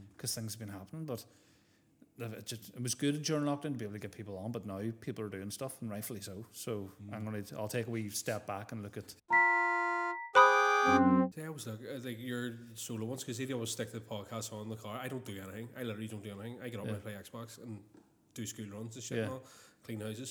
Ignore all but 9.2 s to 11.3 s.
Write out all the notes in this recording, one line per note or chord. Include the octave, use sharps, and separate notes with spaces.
F4 A#5 B6
G#4 C5 G5 B5 D6 D#6 F#6
F#2 C4